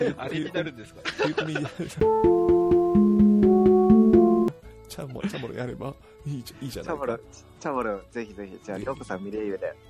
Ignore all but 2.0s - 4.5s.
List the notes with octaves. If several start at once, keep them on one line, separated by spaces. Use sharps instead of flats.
A4
F4
F4
F4
G#3
G#3
F#4
F#4
A3
F4